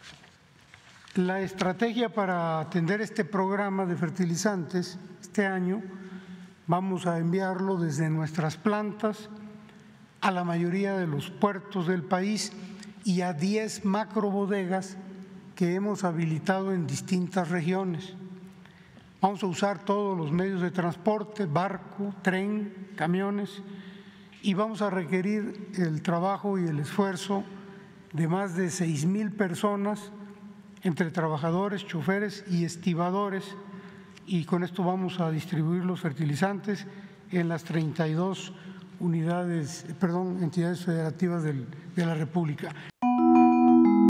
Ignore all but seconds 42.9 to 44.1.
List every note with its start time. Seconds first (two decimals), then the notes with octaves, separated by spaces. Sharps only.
43.02 B3 F#5
43.18 E4
43.35 B3 F#5
43.52 B3
43.68 E4
43.85 G#3